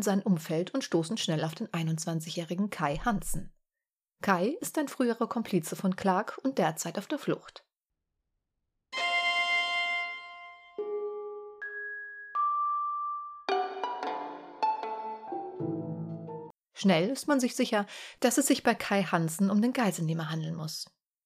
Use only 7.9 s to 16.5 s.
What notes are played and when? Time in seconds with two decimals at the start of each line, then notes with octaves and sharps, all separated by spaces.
8.92 F5 C6
10.78 G#4
11.62 G#6
12.35 D6
13.49 G4 F#5
13.83 B5
14.03 D3 F3
14.63 A5
14.83 A3
15.27 F#4 G5
15.59 A2 D#3 E3 A4
16.27 A#4 A5